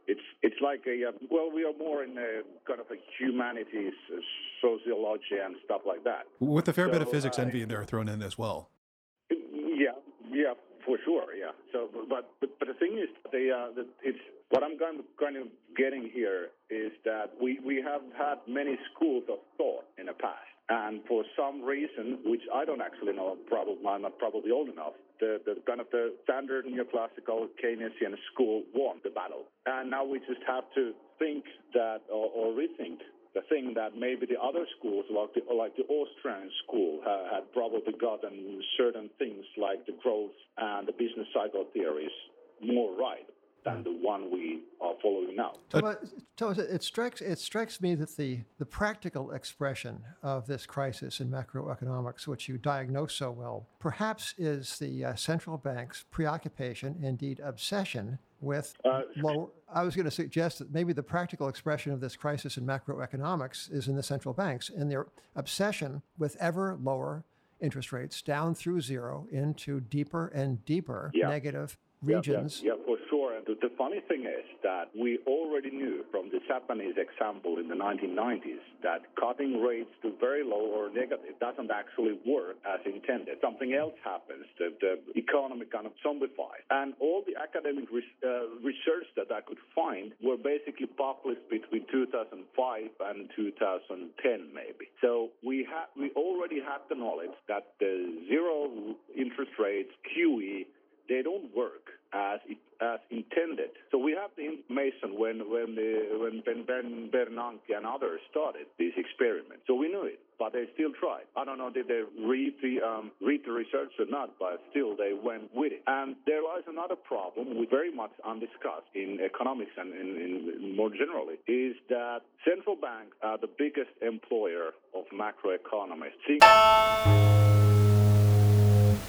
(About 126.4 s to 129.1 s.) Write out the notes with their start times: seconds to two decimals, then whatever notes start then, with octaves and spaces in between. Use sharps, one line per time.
126.42 A3 A5
127.05 G#2